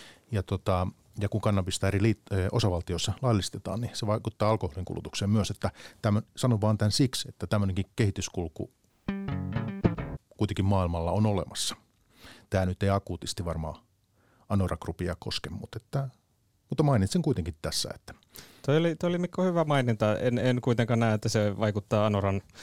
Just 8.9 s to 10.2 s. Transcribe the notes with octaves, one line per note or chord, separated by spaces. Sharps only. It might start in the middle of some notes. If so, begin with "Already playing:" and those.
G3
F#2 C#3
A2 C#3 F#3
G3
D2 G#2 E3 D4
D#1 C#2 C3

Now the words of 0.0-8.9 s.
ja, tota, ja kun kannabista eri liit- eh, osavaltiossa laillistetaan, niin se vaikuttaa alkoholin kulutukseen myös, että tämän, sanon vaan tämän siksi, että tämmöinenkin kehityskulku